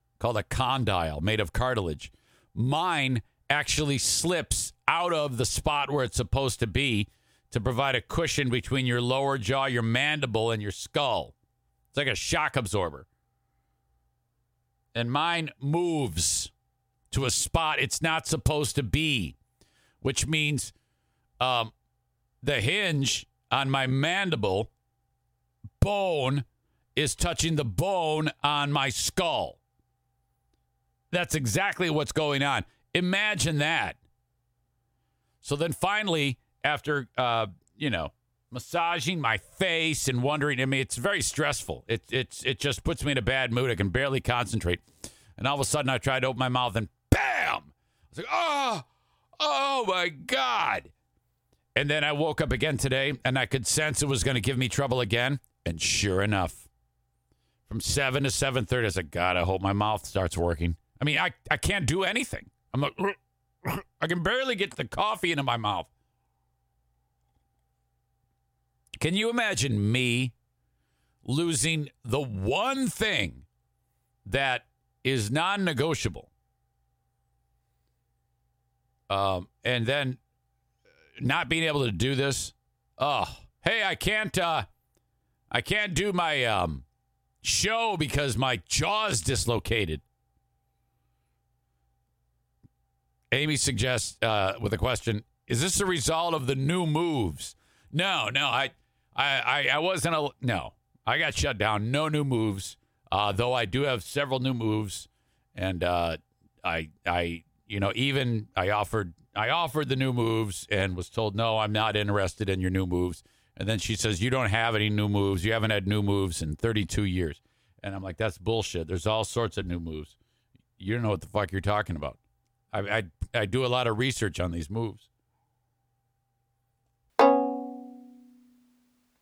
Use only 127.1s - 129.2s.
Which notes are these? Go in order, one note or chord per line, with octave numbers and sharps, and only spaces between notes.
B3 C#4